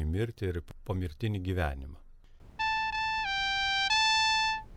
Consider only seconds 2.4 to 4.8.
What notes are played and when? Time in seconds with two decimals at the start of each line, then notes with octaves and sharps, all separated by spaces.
2.59 A5
2.92 A5
3.25 G5
3.90 A5